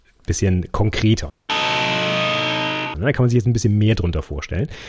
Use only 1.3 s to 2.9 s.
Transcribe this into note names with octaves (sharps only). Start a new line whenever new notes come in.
D#4 A4